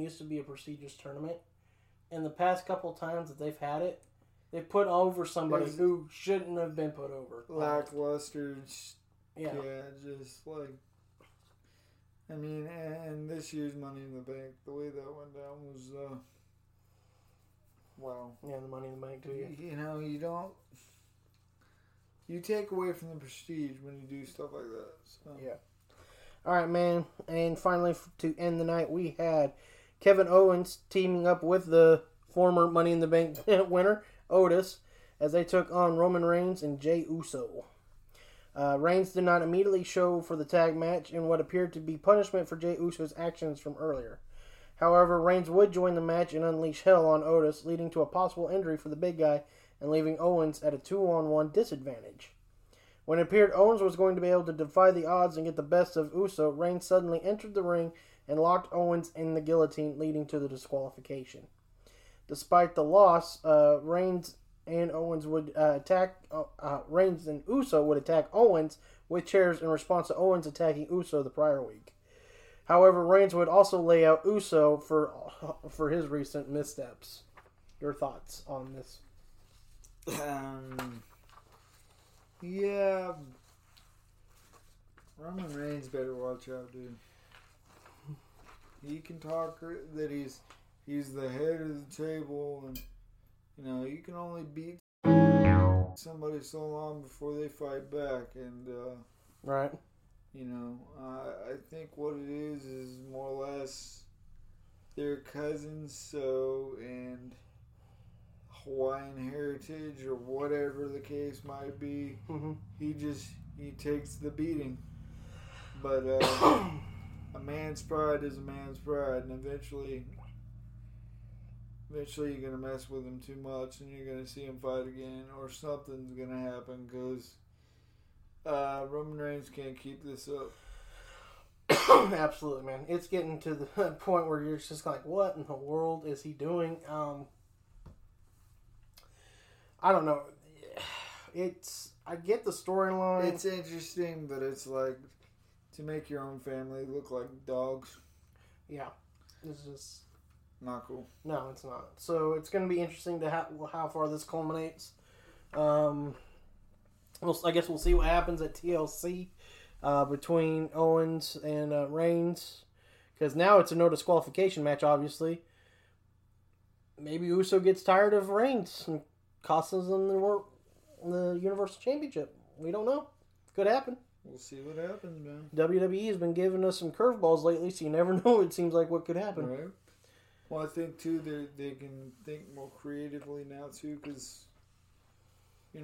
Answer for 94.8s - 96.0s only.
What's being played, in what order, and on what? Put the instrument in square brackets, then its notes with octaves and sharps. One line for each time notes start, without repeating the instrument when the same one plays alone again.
[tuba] G#2 [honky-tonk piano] E3 [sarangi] C#4
[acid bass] F#2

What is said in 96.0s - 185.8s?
somebody so long before they fight back. And uh, Right. you know, I I think what it is is more or less they're cousins, so and Hawaiian heritage or whatever the case might be hmm he just he takes the beating. But uh, a man's pride is a man's pride, and eventually, eventually you're gonna mess with him too much, and you're gonna see him fight again, or something's gonna happen because uh, Roman Reigns can't keep this up. Absolutely, man. It's getting to the point where you're just like, what in the world is he doing? Um, I don't know. It's I get the storyline. It's interesting, but it's like to make your own family look like dogs. yeah, it's just Not cool. no, it's not. So it's going to be interesting to how how far this culminates. Um, we'll, I guess we'll see what happens at TLC uh, between Owens and uh, Reigns because now it's a no disqualification match. Obviously, maybe Uso gets tired of Reigns and costs them the the Universal Championship. We don't know. Could happen. We'll see what happens, man. WWE has been giving us some curveballs lately, so you never know. It seems like what could happen. Right. Well, I think too they they can think more creatively now too, because you're